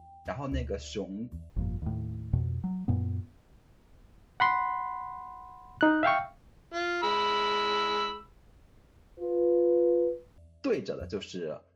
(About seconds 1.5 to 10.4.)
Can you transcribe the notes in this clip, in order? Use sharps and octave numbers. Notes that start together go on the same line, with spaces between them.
G1 F2 A#2
D#2 A2
F2 B2
F#3
F#2 A#2 B3
F#5 B5 C6
D#4 F#6
E5 F5 G5 C#6
F4
G#3 B5 E6
F4 B4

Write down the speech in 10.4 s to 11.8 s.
对着的就是